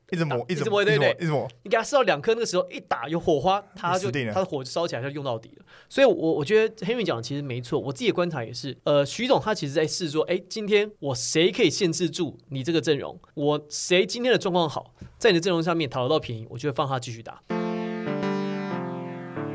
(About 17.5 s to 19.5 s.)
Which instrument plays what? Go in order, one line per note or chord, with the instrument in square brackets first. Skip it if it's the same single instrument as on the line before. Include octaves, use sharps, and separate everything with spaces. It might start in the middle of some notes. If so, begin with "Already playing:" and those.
Already playing: [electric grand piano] F3 A3
D3 G3
D3 G3
C3 F3
A2 D3